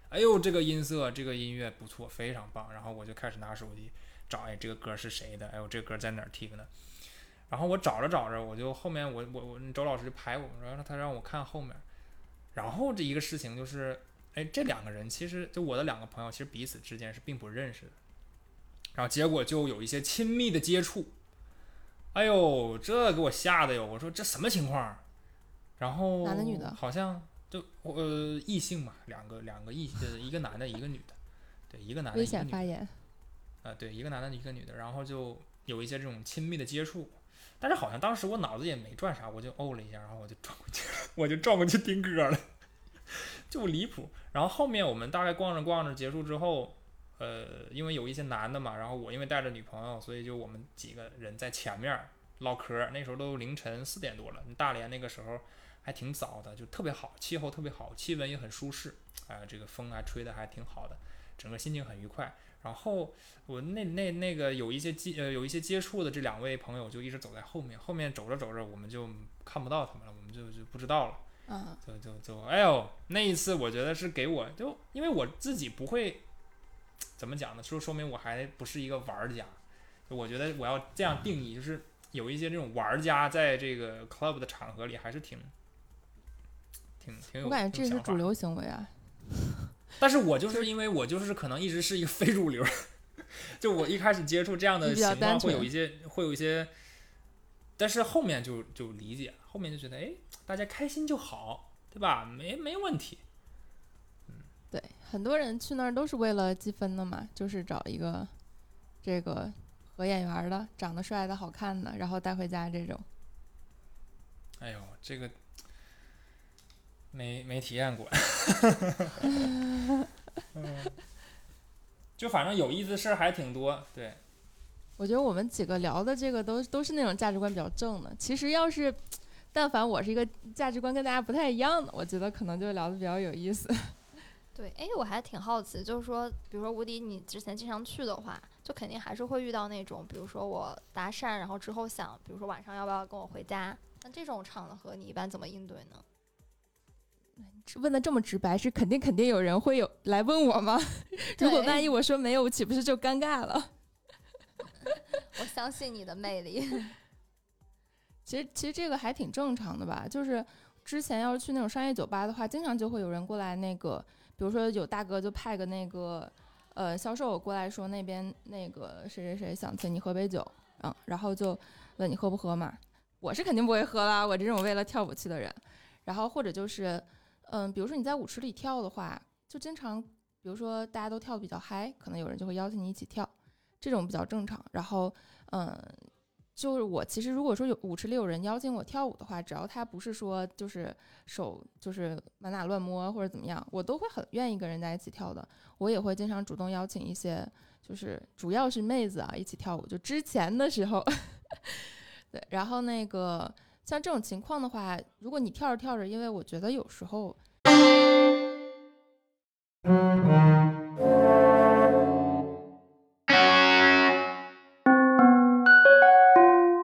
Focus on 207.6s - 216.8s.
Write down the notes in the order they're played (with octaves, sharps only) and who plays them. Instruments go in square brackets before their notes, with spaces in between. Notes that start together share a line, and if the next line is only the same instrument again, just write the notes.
[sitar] C4 D4
[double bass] F#3
D#3
[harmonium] F#2 D3 [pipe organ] A3 [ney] C5
[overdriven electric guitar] C#4 F#4
[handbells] C4
B3
F#6
C#5
F#5
F4